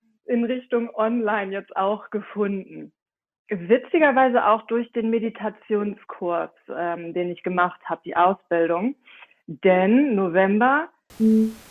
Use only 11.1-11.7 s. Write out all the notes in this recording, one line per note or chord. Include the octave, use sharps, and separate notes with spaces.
A3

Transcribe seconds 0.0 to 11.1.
in Richtung Online jetzt auch gefunden. Witzigerweise auch durch den Meditationskurs, ähm, den ich gemacht habe, die Ausbildung. Denn November,